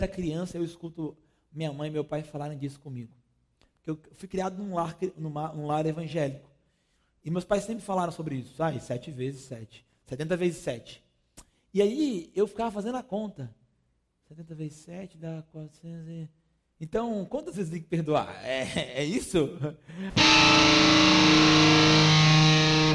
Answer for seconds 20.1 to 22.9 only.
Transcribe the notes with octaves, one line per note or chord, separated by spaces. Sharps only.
D#3 A4